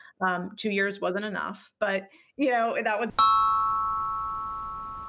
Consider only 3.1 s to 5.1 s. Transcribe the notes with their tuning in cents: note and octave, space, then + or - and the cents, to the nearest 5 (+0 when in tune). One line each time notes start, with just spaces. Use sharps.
A5 +0 C#6 +0 E6 +0